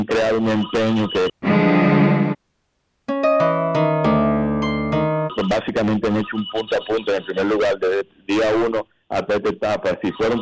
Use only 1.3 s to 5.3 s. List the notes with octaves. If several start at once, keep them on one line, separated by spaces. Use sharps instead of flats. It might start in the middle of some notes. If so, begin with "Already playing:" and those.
D3 E3 F3 G3 G#3
C#4
D#5
E3
D#3
D2
C6
D#3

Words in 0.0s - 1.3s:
creado un empeño que